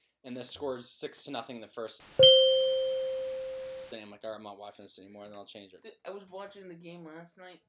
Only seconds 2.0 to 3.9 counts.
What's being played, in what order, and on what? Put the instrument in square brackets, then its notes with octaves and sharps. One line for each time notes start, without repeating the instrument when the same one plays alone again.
[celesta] C5 G7